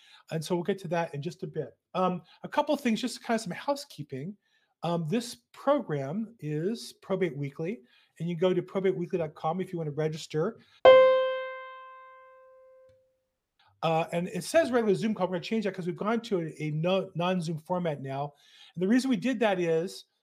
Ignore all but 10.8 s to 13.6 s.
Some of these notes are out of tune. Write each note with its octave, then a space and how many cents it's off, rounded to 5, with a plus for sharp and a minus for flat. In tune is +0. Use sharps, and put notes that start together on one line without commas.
C5 -10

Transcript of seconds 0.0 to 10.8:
And so we'll get to that in just a bit. Um, a couple of things, just kind of some housekeeping. Um, this program is Probate Weekly, and you go to probateweekly.com if you want to register.